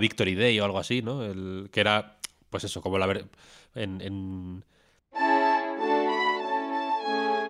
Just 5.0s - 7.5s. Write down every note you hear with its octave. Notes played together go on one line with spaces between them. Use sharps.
C#4 E4 G#4 A5
A3 D4 F#4 A4 A5
B5
C#4 E4 A4 A5
A5
A3 C#4 G#4 G#5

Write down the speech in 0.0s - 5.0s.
Victory Day o algo así, ¿no? El, que era pues eso, como la ver en, en-